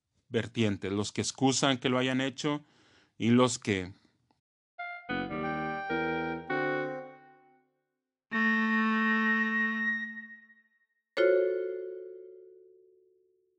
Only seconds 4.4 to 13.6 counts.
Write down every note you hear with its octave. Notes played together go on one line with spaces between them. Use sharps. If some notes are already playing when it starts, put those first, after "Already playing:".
F5
F#1 B3
D#2 G3
G5
E2 A#4
D3 C4 F#4
A3 A#6
F4 F#4 A4 C5 C#5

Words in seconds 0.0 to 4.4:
vertientes, los que excusan que lo hayan hecho y los que